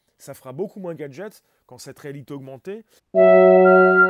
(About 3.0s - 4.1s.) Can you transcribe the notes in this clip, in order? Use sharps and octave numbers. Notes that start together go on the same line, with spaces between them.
F#3 E5
F6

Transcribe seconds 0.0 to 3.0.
ça fera beaucoup moins gadget quand cette réalité augmentée,